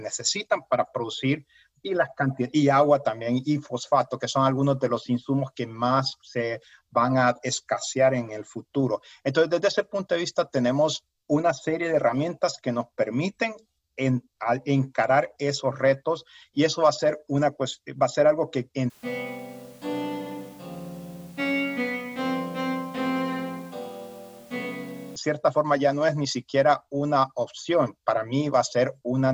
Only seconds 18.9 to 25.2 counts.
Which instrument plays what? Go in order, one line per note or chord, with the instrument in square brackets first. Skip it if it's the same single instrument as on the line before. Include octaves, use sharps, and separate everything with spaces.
[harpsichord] C3 E3 G3 [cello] B3
[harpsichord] C2 B2 F#3 B3 E4 [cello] D4
[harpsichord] D#2 C#3 F3
[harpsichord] C#3 F#3 A#3 D#4 [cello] C#4
[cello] B3
[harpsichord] G2 D3 F3 [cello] C4
[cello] C4
[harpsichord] A1 G#2 F3 G#3 B3 [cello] C4
[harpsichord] A#2 G3 B3
[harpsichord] C#2 C#3 F#3 A3 C#4 [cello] B3